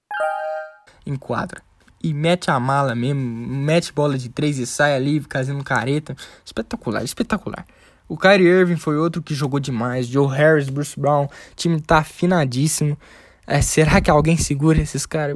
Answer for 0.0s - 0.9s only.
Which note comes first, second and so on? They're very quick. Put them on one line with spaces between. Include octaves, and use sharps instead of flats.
G#5 G6 F6 D#5 G5